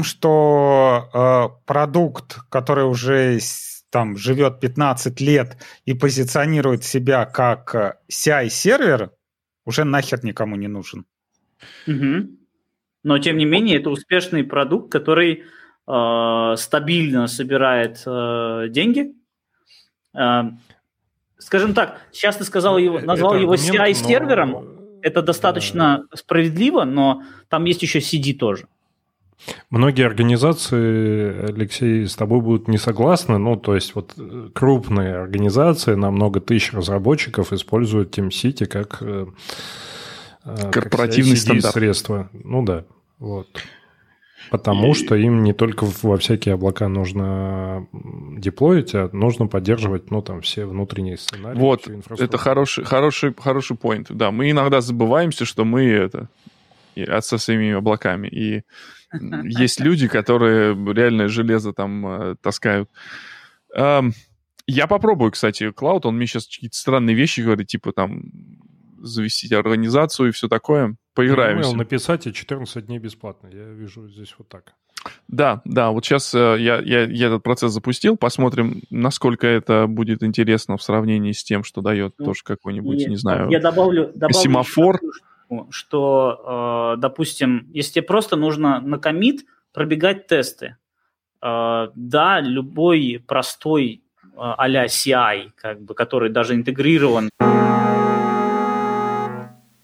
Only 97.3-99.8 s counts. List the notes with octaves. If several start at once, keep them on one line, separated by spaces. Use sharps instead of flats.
B2 G#3 A#3 G#4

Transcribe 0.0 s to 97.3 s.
что uh, продукт, который уже там живет 15 лет и позиционирует себя как э, CI-сервер, уже нахер никому не нужен. Угу. Но, тем не менее, это успешный продукт, который э, стабильно собирает э, деньги, скажем так, сейчас ты сказал его, назвал его CI-сервером, но... это достаточно да. справедливо, но там есть еще CD тоже. Многие организации, Алексей, с тобой будут не согласны. Ну, то есть, вот э, крупные организации на много тысяч разработчиков используют TeamCity как э, корпоративный как стандарт. средство. Ну да, вот. Потому и... что им не только во всякие облака нужно деплоить, а нужно поддерживать, ну, там, все внутренние сценарии. Вот, это хороший, хороший, хороший point. Да, мы иногда забываемся, что мы это со своими облаками. И есть люди, которые реальное железо там э, таскают Эм, я попробую, кстати, Cloud. Он мне сейчас какие-то странные вещи говорит, типа там завести организацию и все такое. Поиграемся. Я написать и 14 дней бесплатно. Я вижу здесь вот так. Да, да, вот сейчас э, я, я, я этот процесс запустил, посмотрим, насколько это будет интересно в сравнении с тем, что дает ну, тоже какой-нибудь, не знаю, я добавлю, добавлю семафор. Что, э, допустим, если тебе просто нужно на комит пробегать тесты, э, да, любой простой а-ля CI, как бы, который даже интегрирован